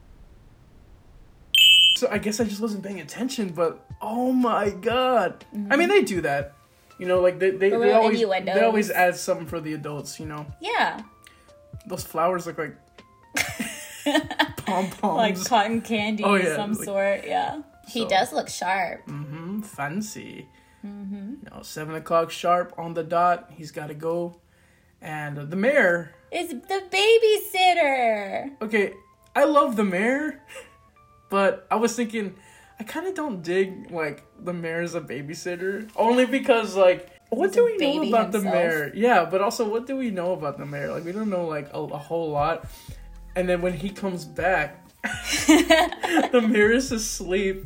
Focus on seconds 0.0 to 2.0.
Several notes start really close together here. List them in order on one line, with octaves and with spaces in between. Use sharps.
G7 E7 F#7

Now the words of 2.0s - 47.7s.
So, I guess I just wasn't paying attention. But oh my god! I mean, they do that. You know, like they they, they always they always add something for the adults. You know, yeah. those flowers look like pom Like cotton candy Oh, of some like- sort. Yeah. He So- does look sharp. mm, hmm. fancy. You know, seven o'clock sharp on the dot. He's got to go, and the mayor. is the babysitter. Okay, I love the mayor, but I was thinking I kind of don't dig like the mayor is a babysitter only because like what He's do we know about the mayor? Yeah, but also what do we know about the mayor? Like we don't know like a, a whole lot. And then when he comes back, the mayor is asleep.